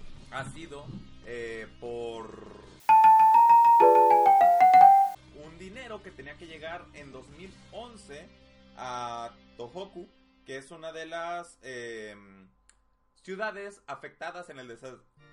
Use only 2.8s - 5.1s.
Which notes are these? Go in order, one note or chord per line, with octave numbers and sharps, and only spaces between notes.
A5
A5
A5
A#5
A#5
A#5
F4 G#4 B4 D5 A5
A5
G#5
G5
F5
F#5
F#5
G5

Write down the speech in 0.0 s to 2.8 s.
ha sido eh, por